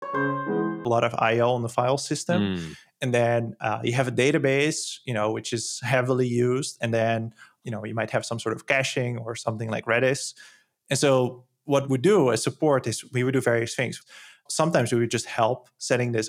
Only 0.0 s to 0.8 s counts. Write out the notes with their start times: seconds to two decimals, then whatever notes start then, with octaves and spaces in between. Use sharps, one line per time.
0.02 C#5
0.13 C#3 C5
0.46 E3 G#3 B3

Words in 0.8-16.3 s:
lot of I/O on the file system, mm. and then uh, you have a database, you know, which is heavily used, and then you know you might have some sort of caching or something like Redis. And so what we do as support is we would do various things. Sometimes we would just help setting this